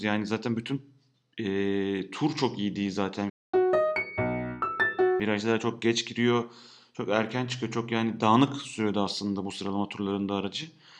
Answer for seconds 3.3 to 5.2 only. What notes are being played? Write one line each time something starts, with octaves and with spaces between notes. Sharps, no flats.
F#4
D#5
C#7
B1
E6
A6
F#4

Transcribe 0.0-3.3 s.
Yani zaten bütün e, tur çok iyi değil zaten.